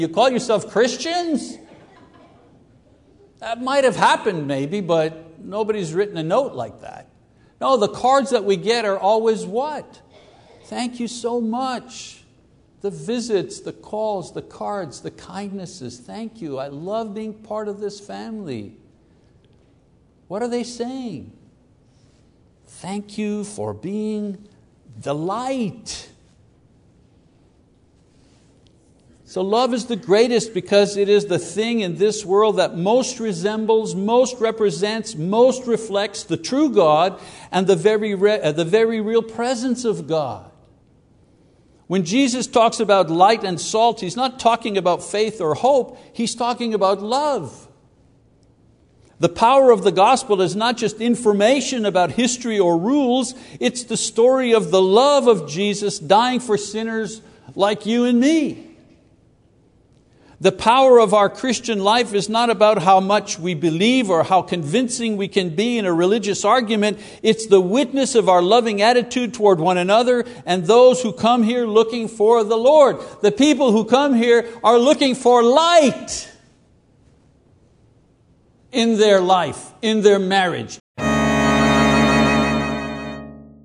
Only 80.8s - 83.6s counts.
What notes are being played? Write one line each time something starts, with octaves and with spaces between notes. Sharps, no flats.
D2 C#3 D#5